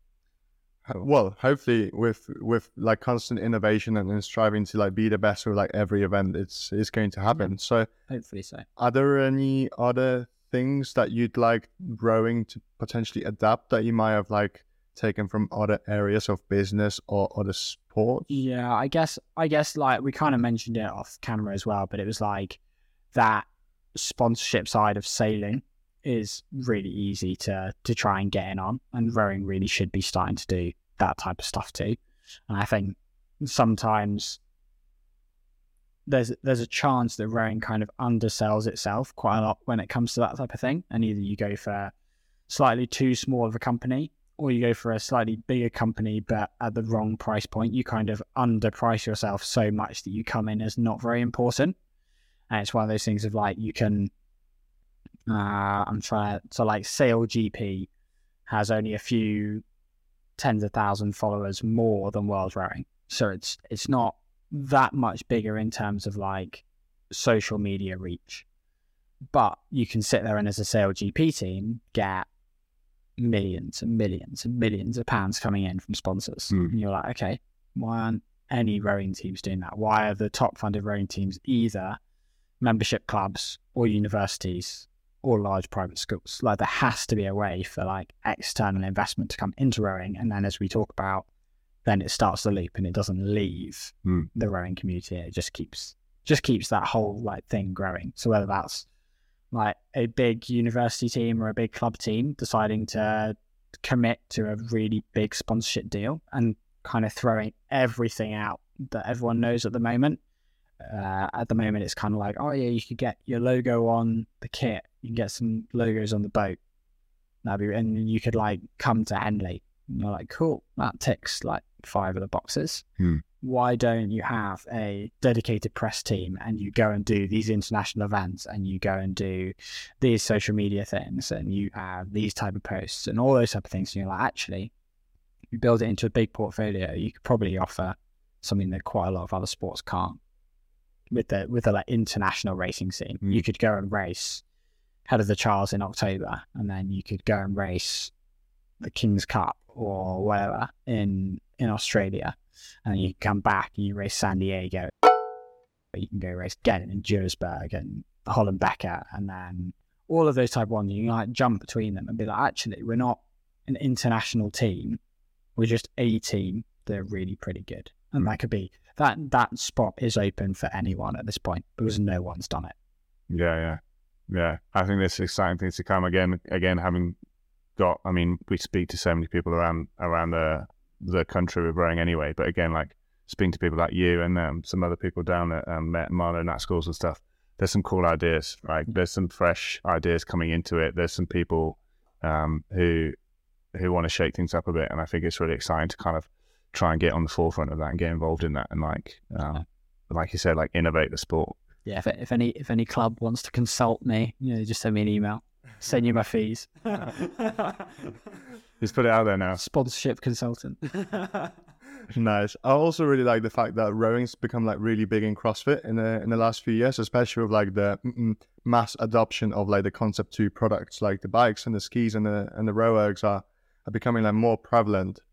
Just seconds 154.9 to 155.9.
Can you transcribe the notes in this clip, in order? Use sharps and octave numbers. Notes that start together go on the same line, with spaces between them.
A4 B4 F#5